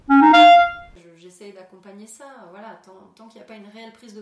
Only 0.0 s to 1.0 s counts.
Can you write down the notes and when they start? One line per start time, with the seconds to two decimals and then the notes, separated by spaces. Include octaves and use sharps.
0.10 C#4
0.22 D#4
0.33 F5